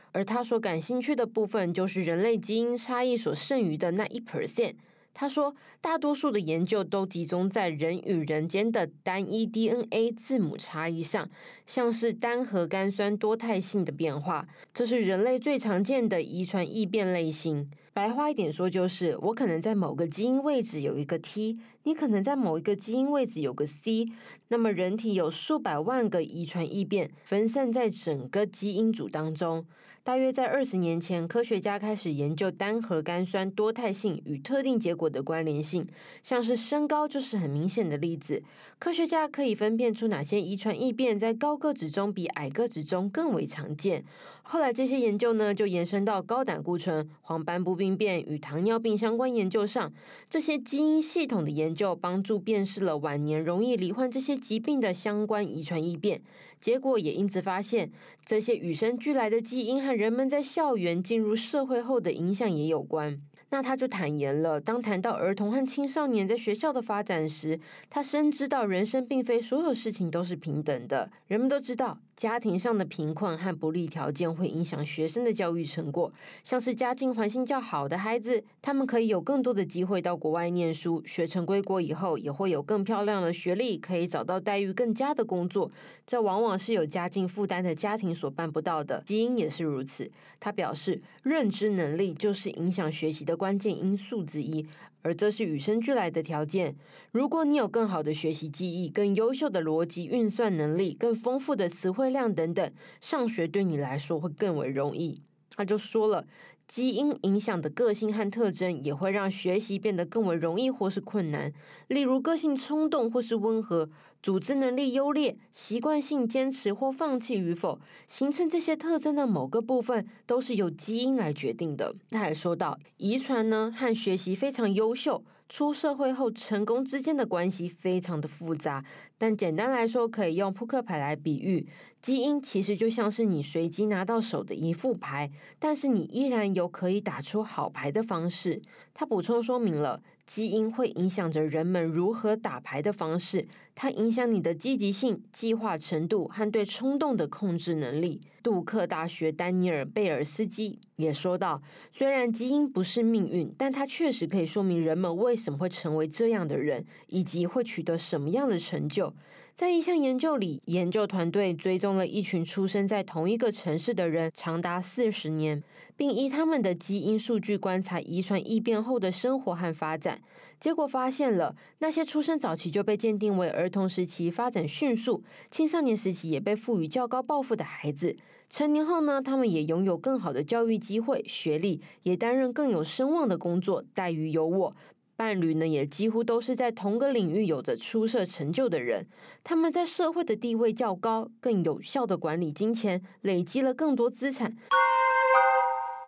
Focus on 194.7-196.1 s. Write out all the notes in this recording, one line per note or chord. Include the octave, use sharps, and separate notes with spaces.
C5 A#5 C#6 F#6
G5 D#6 F#6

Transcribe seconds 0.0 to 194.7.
而他所感兴趣的部分，就是人类基因差异所剩余的那一 percent。他说，大多数的研究都集中在人与人间的单一 DNA 字母差异上，像是单核苷酸多态性的变化，这是人类最常见的遗传异变类型。白话一点说，就是我可能在某个基因位置有一个 T，你可能在某一个基因位置有个 C。那么，人体有数百万个遗传异变，分散在整个基因组当中。大约在二十年前，科学家开始研究单核苷酸多态性与特定结果的关联性，像是身高就是很明显的例子。科学家可以分辨出哪些遗传异变在高个子中比矮个子中更为常见。后来，这些研究呢就延伸到高胆固醇、黄斑部病变与糖尿病相关研究上。这些基因系统的研究帮助辨识了晚年容易罹患这些疾病的相关遗传异变。结果也因此发现，这些与生俱来的基因和人们在校园进入社会后的影响也有关。那他就坦言了，当谈到儿童和青少年在学校的发展时，他深知到人生并非所有事情都是平等的。人们都知道，家庭上的贫困和不利条件会影响学生的教育成果。像是家境环境较好的孩子，他们可以有更多的机会到国外念书，学成归国以后也会有更漂亮的学历，可以找到待遇更佳的工作。这往往是有家境负担的家庭所办不到的。基因也是如此。他表示，认知能力就是影响学习的关键因素之一。而这是与生俱来的条件。如果你有更好的学习记忆、更优秀的逻辑运算能力、更丰富的词汇量等等，上学对你来说会更为容易。他就说了。基因影响的个性和特征也会让学习变得更为容易或是困难。例如，个性冲动或是温和，组织能力优劣，习惯性坚持或放弃与否，形成这些特征的某个部分都是由基因来决定的。他还说到，遗传呢和学习非常优秀。出社会后成功之间的关系非常的复杂，但简单来说，可以用扑克牌来比喻，基因其实就像是你随机拿到手的一副牌，但是你依然有可以打出好牌的方式。他补充说明了。基因会影响着人们如何打牌的方式，它影响你的积极性、计划程度和对冲动的控制能力。杜克大学丹尼尔·贝尔斯基也说到：“虽然基因不是命运，但它确实可以说明人们为什么会成为这样的人，以及会取得什么样的成就。”在一项研究里，研究团队追踪了一群出生在同一个城市的人长达四十年，并依他们的基因数据观察遗传异变后的生活和发展。结果发现了，那些出生早期就被鉴定为儿童时期发展迅速、青少年时期也被赋予较高抱负的孩子，成年后呢，他们也拥有更好的教育机会、学历，也担任更有声望的工作，待遇优渥。伴侣呢，也几乎都是在同个领域有着出色成就的人。他们在社会的地位较高，更有效地管理金钱，累积了更多资产。